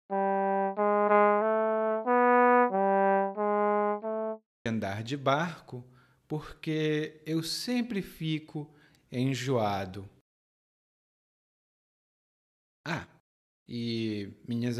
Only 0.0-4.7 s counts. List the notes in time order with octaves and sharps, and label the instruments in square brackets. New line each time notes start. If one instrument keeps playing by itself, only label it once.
[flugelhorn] G3
G#3
G#3
A3
B3
G3
G#3
A3